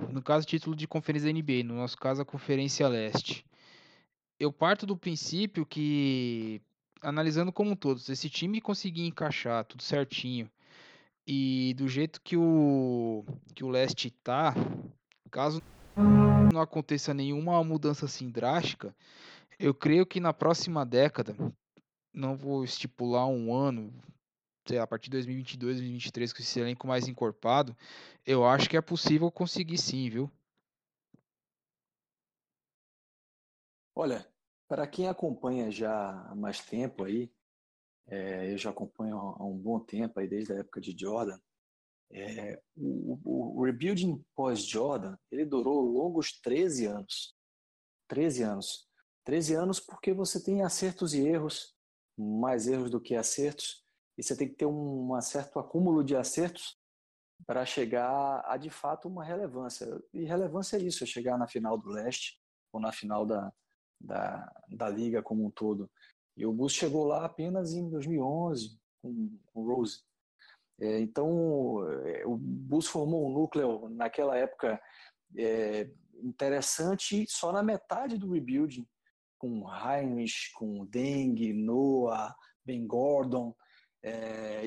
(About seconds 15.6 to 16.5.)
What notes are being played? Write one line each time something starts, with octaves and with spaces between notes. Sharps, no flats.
F#2 C#3 G#3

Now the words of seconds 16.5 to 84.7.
não aconteça nenhuma mudança assim drástica, eu creio que na próxima década, não vou estipular um ano, sei lá, a partir de 2022, 2023, com esse elenco mais encorpado, eu acho que é possível conseguir sim, viu? Olha, para quem acompanha já há mais tempo aí, é, eu já acompanho há um bom tempo aí, desde a época de Jordan, é, o, o, rebuilding pós-Jordan, ele durou longos 13 anos. 13 anos. 13 anos porque você tem acertos e erros, mais erros do que acertos, e você tem que ter um, um certo acúmulo de acertos para chegar a de fato uma relevância. E relevância é isso, é chegar na final do leste ou na final da, da, da liga como um todo. E o Bulls chegou lá apenas em 2011 com, com o Rose. É, então, é, o Bulls formou um núcleo naquela época é, interessante só na metade do rebuilding, com Heinrich, com Deng, Noah, Ben Gordon, é,